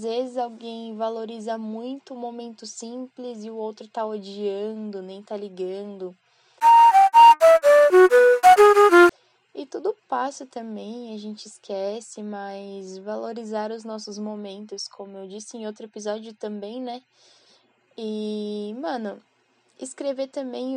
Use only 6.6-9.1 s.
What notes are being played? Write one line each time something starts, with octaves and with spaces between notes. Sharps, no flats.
A#5
G5
A#5
E5
D5
F#4
B4
F#5
G#4
G#4
F4